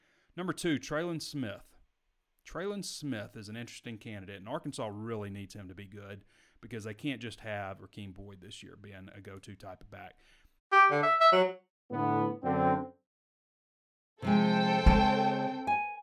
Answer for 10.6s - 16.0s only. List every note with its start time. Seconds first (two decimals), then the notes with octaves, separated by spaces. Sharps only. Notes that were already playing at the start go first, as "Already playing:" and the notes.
10.72 G4
10.91 D3
11.03 E5
11.21 E5
11.32 F#3
11.92 A2 D3 B3
12.43 F#2 D3 C4
14.22 C3 F3 G#3 A4 C5 G5
14.86 C#3 G#3 C4 A5
15.67 G#5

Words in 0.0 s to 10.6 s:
Number two, Trelon Smith. Trelon Smith is an interesting candidate, and Arkansas really needs him to be good because they can't just have Rakeem Boyd this year being a go-to type of back